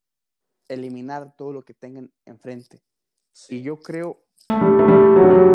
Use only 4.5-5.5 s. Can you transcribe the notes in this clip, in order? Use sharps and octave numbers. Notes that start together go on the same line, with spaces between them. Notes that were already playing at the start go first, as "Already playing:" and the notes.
Already playing: A3
G3
A3
G3
F#3
G3
F#3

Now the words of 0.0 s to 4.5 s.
eliminar todo lo que tengan enfrente. Sí. Y yo creo,